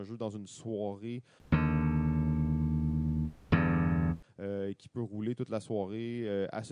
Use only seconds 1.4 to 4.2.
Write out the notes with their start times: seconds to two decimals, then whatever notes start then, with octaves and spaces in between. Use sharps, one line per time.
1.52 D#2 D3
3.52 E2 G2 D3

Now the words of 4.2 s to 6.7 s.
euh, qui peut rouler toute la soirée, euh,